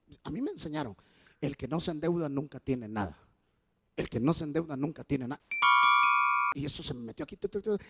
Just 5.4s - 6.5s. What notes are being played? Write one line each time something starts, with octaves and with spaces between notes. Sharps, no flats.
D7
B5 C#6 D6 F6 C#7
D6 D7
D#7